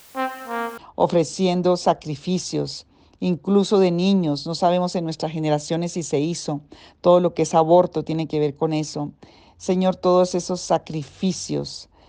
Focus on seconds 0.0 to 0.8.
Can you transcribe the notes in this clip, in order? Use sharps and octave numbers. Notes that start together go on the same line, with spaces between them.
C4
A#3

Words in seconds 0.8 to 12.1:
ofreciendo sacrificios, incluso de niños. No sabemos en nuestras generaciones si se hizo. Todo lo que es aborto tiene que ver con eso. Señor, todos esos sacrificios.